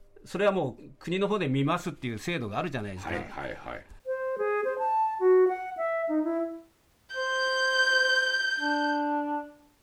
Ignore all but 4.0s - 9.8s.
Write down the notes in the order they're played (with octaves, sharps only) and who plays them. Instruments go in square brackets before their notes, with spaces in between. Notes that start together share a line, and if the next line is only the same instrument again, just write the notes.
[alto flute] C5
G#4
C5
A5
F#4
F#5
E5
D#4
E4
[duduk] C5 [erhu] G6
[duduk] D4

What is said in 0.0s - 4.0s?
それはもう国の方で見ますっていう制度があるじゃないですか。はいはいはい。